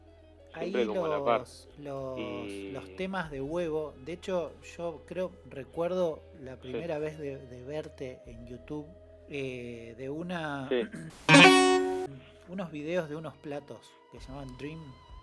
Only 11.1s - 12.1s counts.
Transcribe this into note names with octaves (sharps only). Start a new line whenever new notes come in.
D#3
C#4
F3
F#4